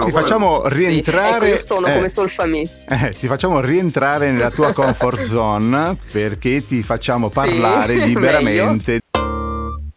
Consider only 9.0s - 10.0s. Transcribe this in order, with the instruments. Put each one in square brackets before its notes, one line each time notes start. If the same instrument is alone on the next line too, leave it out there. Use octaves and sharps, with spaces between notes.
[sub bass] D2 [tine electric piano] A2 A#4 C6 [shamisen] D4 C5 [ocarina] D6